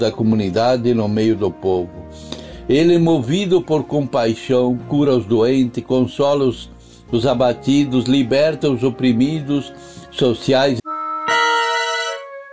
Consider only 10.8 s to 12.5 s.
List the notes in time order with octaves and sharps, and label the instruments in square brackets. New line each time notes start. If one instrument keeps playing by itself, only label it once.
[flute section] D#4 E6
[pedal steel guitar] A#4 [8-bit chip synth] E5 F#6 B6
[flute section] C#5